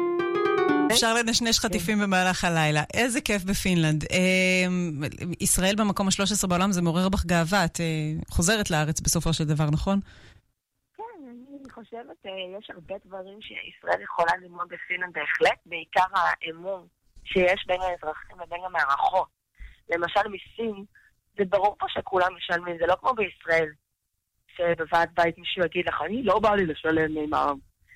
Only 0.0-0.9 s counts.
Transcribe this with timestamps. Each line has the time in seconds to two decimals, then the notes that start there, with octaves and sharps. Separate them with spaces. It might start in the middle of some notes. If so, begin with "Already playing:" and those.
Already playing: F4
0.19 G4
0.35 G#4
0.45 G4
0.58 F#4
0.68 D4